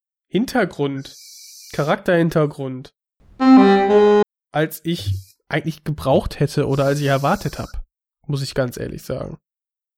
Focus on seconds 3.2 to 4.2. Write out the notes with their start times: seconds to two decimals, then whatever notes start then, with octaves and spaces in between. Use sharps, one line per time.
3.41 C4
3.57 G3
3.89 G#3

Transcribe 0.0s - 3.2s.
Hintergrund, Charakterhintergrund,